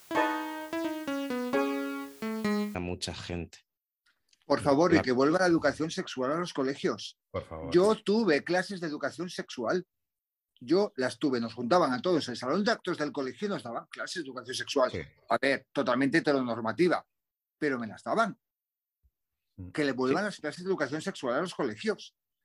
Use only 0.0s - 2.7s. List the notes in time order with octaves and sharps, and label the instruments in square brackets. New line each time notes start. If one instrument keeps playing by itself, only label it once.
[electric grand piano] E4
[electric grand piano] D#4 [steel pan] B4 D#5 A5 C#6
[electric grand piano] E4
D#4
C#4
B3
[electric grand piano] C#4 [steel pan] G#4 C#5 G#5 C#6
[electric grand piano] A3
G#3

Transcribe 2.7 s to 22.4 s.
a mucha gente. Por favor, y que vuelva la educación sexual a los colegios. Por favor. Yo tuve clases de educación sexual. Yo las tuve, nos juntaban a todos en el salón de actos del colegio y nos daban clases de educación sexual. A ver, totalmente heteronormativa, pero me las daban. Mm. que le vuelvan las clases de educación sexual a los colegios.